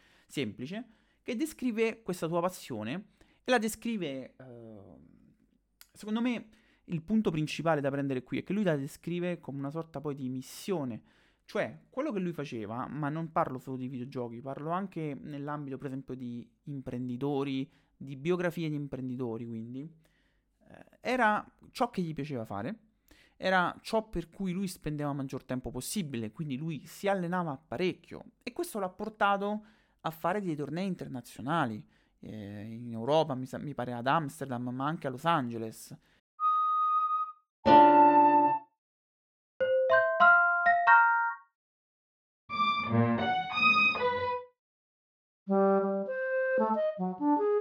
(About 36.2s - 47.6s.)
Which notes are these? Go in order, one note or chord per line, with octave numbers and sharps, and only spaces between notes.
D#6
C#3 D4 F4 A5
C5
E5 C6 G6
F5 C6 E6 F6
F5 A#6
A#5 C#6 F6 G6 A#6
D6
A#2
F#5
D#6
B4
G3
G3
C5
A3
D#5
F#3
D4
G#4